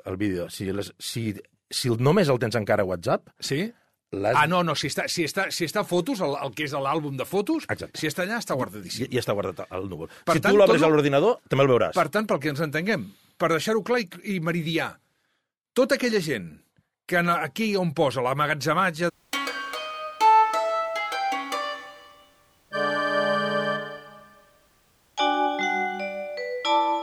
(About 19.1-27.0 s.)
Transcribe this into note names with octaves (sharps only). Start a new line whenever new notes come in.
C#4
G6
D#5
A4
E5
G#4
G5
C#4
D5
D3 G#3 D5 G6
D4 F#4 D5 G5 G#5
G3 F#4 F#5
D5
B4
E4 D5 A5 B5 D6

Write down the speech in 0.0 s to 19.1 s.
el vídeo, si, les, si, si només el tens encara a WhatsApp, Sí? Ah, no, no, si està, si està, si està a fotos, el, el que és l'àlbum de fotos, Exacte. si està allà, està guardadíssim. ja està guardat al núvol. Per si tant, tu l'obres a l'ordinador, també el veuràs. Per tant, pel que ens entenguem, per deixar-ho clar i, i meridià, tota aquella gent que aquí on posa l'amagatzematge